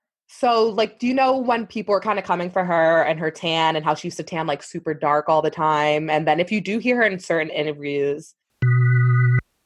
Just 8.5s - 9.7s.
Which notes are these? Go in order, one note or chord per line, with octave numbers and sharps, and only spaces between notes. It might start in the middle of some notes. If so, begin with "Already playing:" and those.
B2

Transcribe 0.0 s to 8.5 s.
So, like, do you know when people are kind of coming for her and her tan and how she used to tan like super dark all the time? And then if you do hear her in certain interviews,